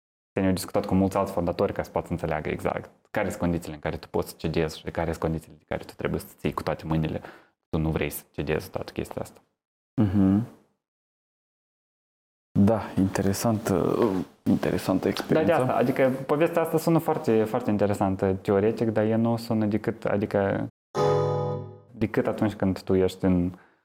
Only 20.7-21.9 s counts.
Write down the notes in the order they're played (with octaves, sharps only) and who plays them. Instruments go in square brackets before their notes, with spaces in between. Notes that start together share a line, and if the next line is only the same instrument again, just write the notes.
[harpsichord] G#2 B2 D3 G#3 B3